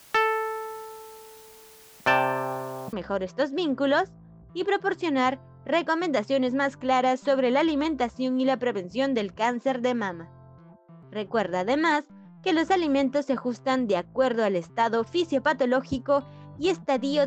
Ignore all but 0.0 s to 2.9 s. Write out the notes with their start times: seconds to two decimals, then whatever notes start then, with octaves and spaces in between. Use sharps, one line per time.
0.15 A4
2.06 C3 D5 G5 A5